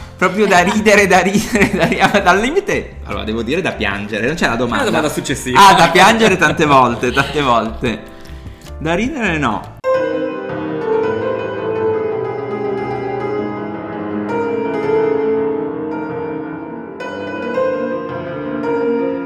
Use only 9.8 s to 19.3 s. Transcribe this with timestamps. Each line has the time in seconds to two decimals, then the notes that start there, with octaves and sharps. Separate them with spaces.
9.84 C5
9.94 D#3 B4
10.12 C4
10.31 G3
10.49 D#2
10.67 D#3
10.81 C4 A4
10.92 A#4
11.03 A2 B4
11.21 G3 C5
11.39 E3 B4
11.57 A1 A4
11.75 A2 A4
11.93 G3 G#4
12.12 B2 G4
12.25 C#4 G#4
12.38 G4
12.48 G#3 G#4
12.64 C#2 G4
12.77 G#4
12.84 B2
12.90 G4
13.02 C#4
13.20 G#2 G#4
13.38 G#3
13.56 E3
13.74 A#1
13.92 G#2
14.11 G#3
14.29 C#3 A#4
14.47 A3
14.65 E3
14.74 G#4
14.83 D#2 A4
15.01 C#3
15.19 A3
15.37 D#2
15.56 F1
15.73 D#3
15.91 F1 A#4
16.09 D#2
16.28 F1
16.45 E3
16.64 A#3
16.82 G3
17.00 G2 B4
17.18 E3
17.27 B4
17.36 A#3
17.42 B4
17.54 D3 C5
17.72 A#3
17.91 F3
18.09 D2
18.27 D3
18.45 A#3
18.63 C#3 A#4
18.81 A#3
18.99 F3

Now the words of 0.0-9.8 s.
Proprio da ridere, da ridere, da ridere. Dal limite, allora devo dire da piangere, non c'è la domanda. È la domanda successiva. Ah, da piangere tante volte, tante volte. Da ridere no.